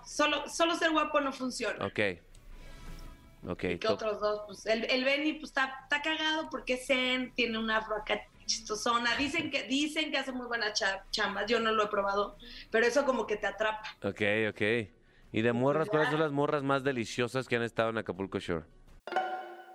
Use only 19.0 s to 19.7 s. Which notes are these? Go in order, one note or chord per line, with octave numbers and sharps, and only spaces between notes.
F4 F5 F#5